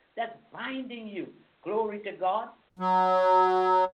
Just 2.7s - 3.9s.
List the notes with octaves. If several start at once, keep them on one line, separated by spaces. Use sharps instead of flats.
F#3